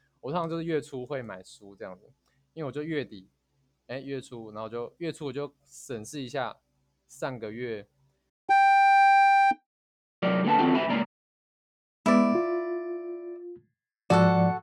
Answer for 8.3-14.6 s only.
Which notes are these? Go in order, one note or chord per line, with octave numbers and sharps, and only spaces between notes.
G5
C2 F#3 A#4 D5
D3 A#3 B3 F#5 A5
D#3 C4 F4 F#4 A4
G2 E5 G#5 B5
C#2 G#2 A#3 D5 A#5
G#3 B3 E4 D5
F4
G#2 F3 F#4 A4 D5 F#5